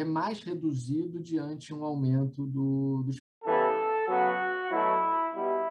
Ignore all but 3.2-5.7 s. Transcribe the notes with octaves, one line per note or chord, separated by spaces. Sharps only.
C#3 E3 G3 B3 A4
C#3 F#3 B3 F#4
B2 F#3 A3 E4
B2 G3 B3 E4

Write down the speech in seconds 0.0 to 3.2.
mais reduzido diante um aumento do, dos